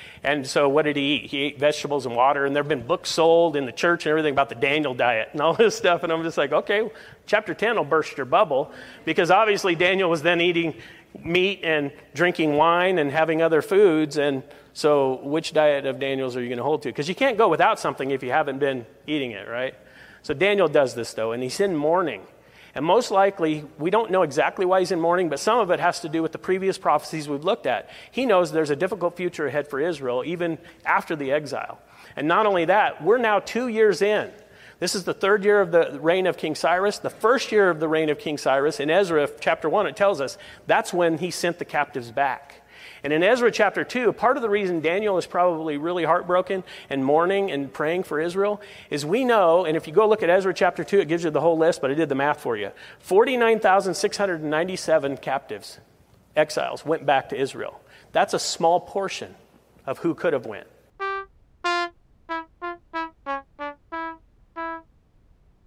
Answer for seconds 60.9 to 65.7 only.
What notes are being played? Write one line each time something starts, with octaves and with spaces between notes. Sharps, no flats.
G4
F4
E4
F4
E4
C#4
D4
E4
E4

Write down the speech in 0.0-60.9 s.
And so what did he eat? He ate vegetables and water, and there have been books sold in the church and everything about the Daniel diet and all this stuff. And I'm just like, okay, chapter 10 will burst your bubble because obviously Daniel was then eating meat and drinking wine and having other foods. And so, which diet of Daniel's are you going to hold to? Because you can't go without something if you haven't been eating it, right? So, Daniel does this, though, and he's in mourning. And most likely, we don't know exactly why he's in mourning, but some of it has to do with the previous prophecies we've looked at. He knows there's a difficult future ahead for Israel, even after the exile. And not only that, we're now two years in this is the third year of the reign of King Cyrus. The first year of the reign of King Cyrus, in Ezra chapter 1, it tells us that's when he sent the captives back. And in Ezra chapter 2, part of the reason Daniel is probably really heartbroken and mourning and praying for Israel is we know, and if you go look at Ezra chapter 2, it gives you the whole list, but I did the math for you 49,697 captives, exiles, went back to Israel. That's a small portion of who could have went,